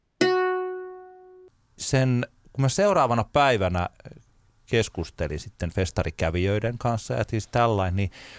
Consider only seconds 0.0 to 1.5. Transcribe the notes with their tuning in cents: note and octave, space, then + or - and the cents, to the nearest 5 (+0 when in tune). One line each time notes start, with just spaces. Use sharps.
F#4 -5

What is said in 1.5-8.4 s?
sen, kun mä seuraavana päivänä keskustelin sitten festarikävijöiden kanssa ja siis tällainen, niin